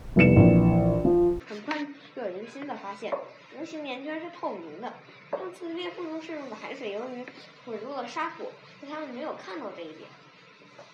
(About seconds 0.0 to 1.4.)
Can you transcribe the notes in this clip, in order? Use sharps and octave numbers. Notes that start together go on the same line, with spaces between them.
F1 C2 B3 C#7 E7
A#1 E3
F3